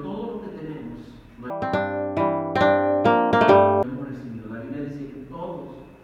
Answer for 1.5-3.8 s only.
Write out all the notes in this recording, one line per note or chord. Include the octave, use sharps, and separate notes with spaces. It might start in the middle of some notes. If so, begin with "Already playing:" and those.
Already playing: E3 G3
C4
G2 D4
E3 G3
C4
G2 D4
F3 A#3
A#3
A3
G2 G3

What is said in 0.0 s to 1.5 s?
todo lo que tenemos lo